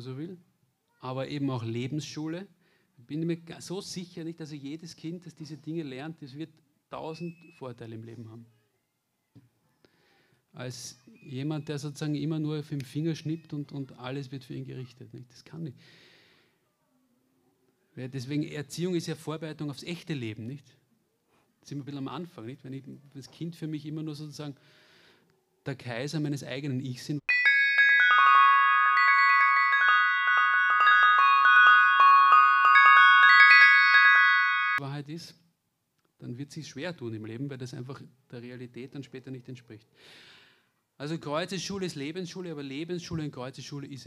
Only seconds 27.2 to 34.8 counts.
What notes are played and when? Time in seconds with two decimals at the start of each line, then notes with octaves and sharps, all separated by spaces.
27.29 B6 D#7
27.45 G#6 C#7
27.78 G#6 C#7
27.89 B6
28.00 F#6
28.11 D#6
28.18 C#6
28.26 D#6
28.35 C#6
28.86 G#6
28.97 B6
29.08 G#6 C#7
29.18 B6
29.29 B6 D#7
29.41 G#6 C#7
29.57 B6
29.72 G#6
29.81 F#6
29.88 D#6
30.27 F#6
30.37 D#6
30.54 F#6
30.70 D#6
30.80 D#6
30.87 G#6
30.91 F#6
31.03 D#6
31.18 C#6
31.45 F#6
31.56 F#6
31.67 D#6
32.00 C#6
32.32 D#6
32.65 D#6
32.75 G#6 C#7
32.86 D#6
32.97 F#6
33.23 G#6
33.29 B6
33.40 G#6 C#7
33.50 B6 D#7
33.61 G#6 C#7
33.94 G#6
34.05 G#6
34.16 F#6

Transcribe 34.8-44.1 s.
Wahrheit ist, dann wird es sich schwer tun im Leben, weil das einfach der Realität dann später nicht entspricht. Also Kreuzesschule ist Lebensschule, aber Lebensschule und Kreuzesschule ist